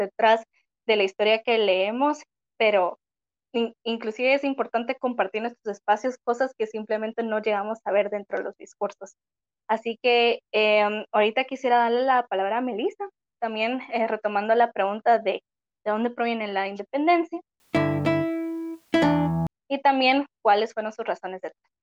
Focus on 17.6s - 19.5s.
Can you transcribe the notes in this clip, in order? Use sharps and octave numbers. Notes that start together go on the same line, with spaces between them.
G2 D3 E4
E4
E4
E2 E3 D4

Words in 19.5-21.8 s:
y también cuáles fueron sus razones de